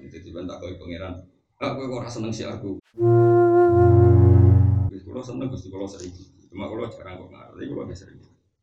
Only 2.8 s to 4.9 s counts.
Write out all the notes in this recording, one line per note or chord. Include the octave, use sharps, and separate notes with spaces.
A#2 F4
F#2 A#2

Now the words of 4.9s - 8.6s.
Kalau seneng gusti kalau sering. Cuma kalau jarang kok ngarep. Tapi kalau sering.